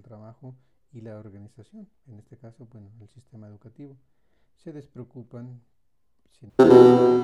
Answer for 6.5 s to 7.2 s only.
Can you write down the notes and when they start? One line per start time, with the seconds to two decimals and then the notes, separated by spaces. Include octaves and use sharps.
6.59 C3
6.64 E2
6.70 B2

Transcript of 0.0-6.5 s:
trabajo y la organización, en este caso, bueno, el sistema educativo. Se despreocupan, sin